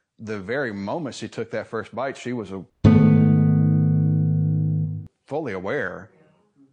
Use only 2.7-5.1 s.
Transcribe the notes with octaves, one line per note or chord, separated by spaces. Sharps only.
G#2 D#3 A3 B3